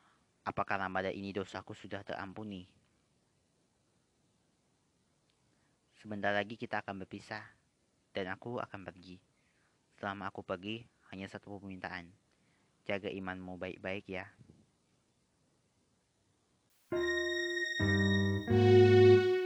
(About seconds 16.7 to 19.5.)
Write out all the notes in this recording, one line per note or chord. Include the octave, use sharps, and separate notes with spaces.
F4 D#5 A#6
G2 G3 D#4
G#2 A#3 F#4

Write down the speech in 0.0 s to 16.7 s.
Apakah Ramadan ini dosaku sudah terampuni? Sebentar lagi kita akan berpisah dan aku akan pergi. Selama aku pergi, hanya satu permintaan. Jaga imanmu baik-baik ya.